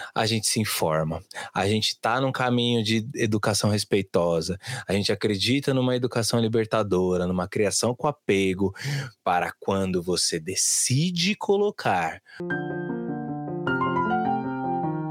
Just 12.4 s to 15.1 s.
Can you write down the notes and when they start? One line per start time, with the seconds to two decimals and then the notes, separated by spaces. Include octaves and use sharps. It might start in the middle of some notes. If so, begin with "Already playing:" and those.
Already playing: F3
12.50 D3 G6
12.70 F3
12.89 A#3
13.08 D3
13.28 D3
13.47 F3
13.66 C3 F6
13.81 C6
13.86 F3
13.96 B5
14.05 A3
14.10 F#5
14.24 C3 G5
14.44 C3
14.64 F3
14.83 D#3